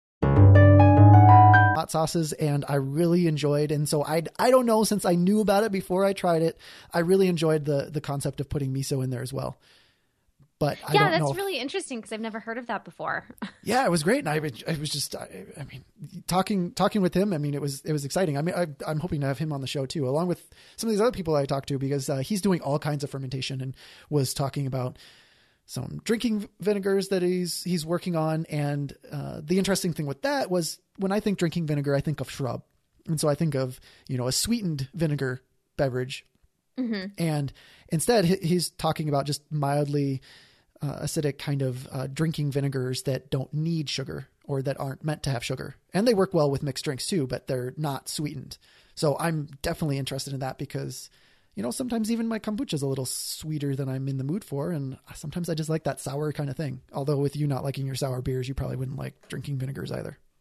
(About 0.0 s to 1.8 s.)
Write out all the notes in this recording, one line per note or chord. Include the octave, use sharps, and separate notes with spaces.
C#2
G2
D5
G#5
G#2
F#5
B5
G6